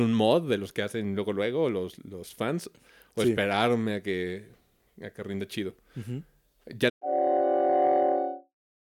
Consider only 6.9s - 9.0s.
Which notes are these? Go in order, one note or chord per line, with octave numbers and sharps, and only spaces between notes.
C#4 F4 G4 C5 D5 F#5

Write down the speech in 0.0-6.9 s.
un mod de los que hacen luego luego los, los fans o Sí. esperarme a que, a que rinda chido. Ya